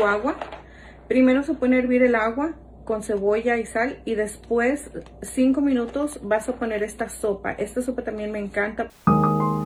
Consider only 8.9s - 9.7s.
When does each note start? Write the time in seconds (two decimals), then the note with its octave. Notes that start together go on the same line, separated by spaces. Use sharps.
9.07 D#2 D#3 G#3 D#6
9.24 D#6
9.40 C6